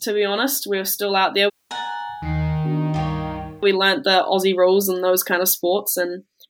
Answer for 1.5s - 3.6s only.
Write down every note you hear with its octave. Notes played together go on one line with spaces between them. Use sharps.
F#5 G#5 A#5 A6
D#2 D#3 C7
B3 D4 F#4
C#2 G2 G3 F4 G4 C#5